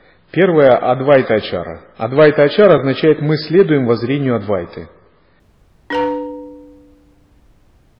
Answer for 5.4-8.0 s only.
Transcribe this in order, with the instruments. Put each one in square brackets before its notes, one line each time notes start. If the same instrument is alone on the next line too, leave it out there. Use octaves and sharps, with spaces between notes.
[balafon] D4 B4 A#5